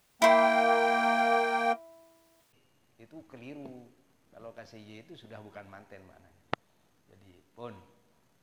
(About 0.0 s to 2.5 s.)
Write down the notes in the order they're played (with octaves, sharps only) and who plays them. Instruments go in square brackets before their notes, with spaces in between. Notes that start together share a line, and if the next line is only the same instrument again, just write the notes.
[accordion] A#3 G5 [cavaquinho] E4 C6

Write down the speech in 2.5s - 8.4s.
Itu keliru. Kalau kasih y itu sudah bukan manten maknanya. Jadi pun